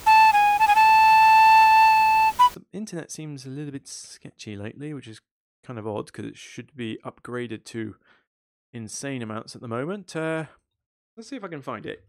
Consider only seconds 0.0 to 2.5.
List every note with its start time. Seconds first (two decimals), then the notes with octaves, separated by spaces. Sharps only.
0.06 A5
0.33 G#5
0.59 A5
0.68 G#5
0.75 A5
2.39 B5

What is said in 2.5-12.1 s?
The internet seems a little bit sketchy lately, which is kind of odd because it should be upgraded to insane amounts at the moment. Uh, let's see if I can find it.